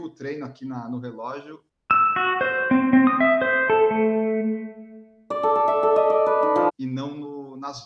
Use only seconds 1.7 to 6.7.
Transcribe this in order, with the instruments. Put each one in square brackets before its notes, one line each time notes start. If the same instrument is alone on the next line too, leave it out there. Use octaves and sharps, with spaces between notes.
[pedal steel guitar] E6
F#4
C5
C4
C4
D#6
E5
C5
A4
A3
[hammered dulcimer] D5
A4
A4
E5
A4
D#5
D5
B4
D#4
F3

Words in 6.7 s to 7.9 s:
e não no, nas